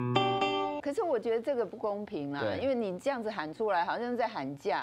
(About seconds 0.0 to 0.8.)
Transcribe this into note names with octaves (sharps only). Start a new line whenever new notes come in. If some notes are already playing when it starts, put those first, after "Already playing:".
Already playing: B2
D4 G4
D4 G4